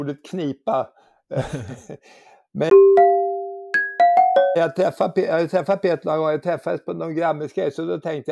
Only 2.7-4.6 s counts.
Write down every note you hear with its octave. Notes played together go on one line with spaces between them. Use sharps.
G4
F5
G#6
F5
F#5
C#5